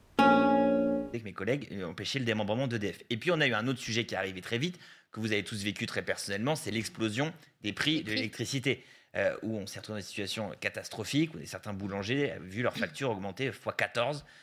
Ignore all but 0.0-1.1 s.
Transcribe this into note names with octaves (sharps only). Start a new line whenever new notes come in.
A#1 C#4